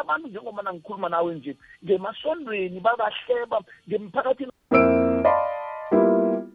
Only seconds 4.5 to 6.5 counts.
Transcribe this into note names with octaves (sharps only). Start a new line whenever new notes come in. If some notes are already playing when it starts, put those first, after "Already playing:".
F2 A#3 E4 C5 E6 D7
D5 D#5 F5 A5 B5 C6
G3 A#3 B3 E4 F4